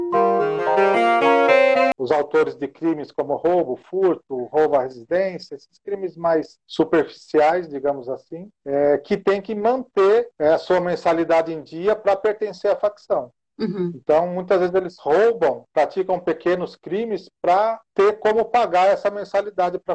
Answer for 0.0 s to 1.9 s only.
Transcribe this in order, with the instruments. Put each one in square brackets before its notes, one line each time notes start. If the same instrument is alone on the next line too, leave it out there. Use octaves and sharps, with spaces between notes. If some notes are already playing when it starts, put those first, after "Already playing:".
Already playing: [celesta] F4
[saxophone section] G3 [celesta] A#4 F5 C6
[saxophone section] D#3 [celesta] G#4
[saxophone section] F3
[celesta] C5 D#5 G5 A#5
[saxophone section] G3
[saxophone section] A#3 [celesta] F4
[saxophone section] C#4 [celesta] A#4 F5 A#5
[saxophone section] C4 [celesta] C#5
[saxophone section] C4 [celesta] F5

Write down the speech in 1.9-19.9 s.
os autores de crimes como roubo, furto, roubo à residência, esses crimes mais superficiais, digamos assim, é, que tem que manter é, a sua mensalidade em dia para pertencer à facção. Uhum. Então, muitas vezes eles roubam, praticam pequenos crimes para ter como pagar essa mensalidade para